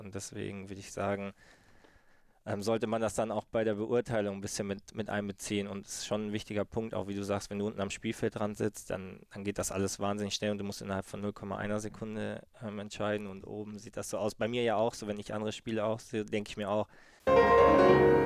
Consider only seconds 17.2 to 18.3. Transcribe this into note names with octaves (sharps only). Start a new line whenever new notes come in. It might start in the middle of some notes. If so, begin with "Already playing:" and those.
C#2 C5
A#4
C#2 C5
C#2 C#5
D#4
C#2 F#4
C#3 A#4